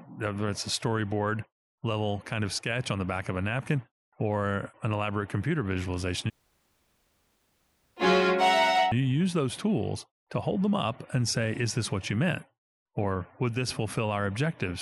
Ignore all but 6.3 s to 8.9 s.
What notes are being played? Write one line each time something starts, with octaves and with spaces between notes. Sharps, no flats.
F#3 G#3 C#4 F4 F#4
E5 F#5 A#5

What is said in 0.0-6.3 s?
whether it's a storyboard level kind of sketch on the back of a napkin or an elaborate computer visualization.